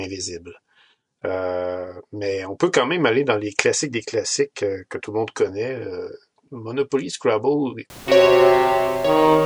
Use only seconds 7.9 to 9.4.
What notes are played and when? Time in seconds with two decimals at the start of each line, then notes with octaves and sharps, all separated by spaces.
8.08 C3 F#4 G4 C#5
9.04 D#3 C#5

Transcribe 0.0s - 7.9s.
invisible. Euh, mais on peut quand même aller dans les classiques des classiques euh, que tout le monde connaît. Euh, Monopoly, Scrabble,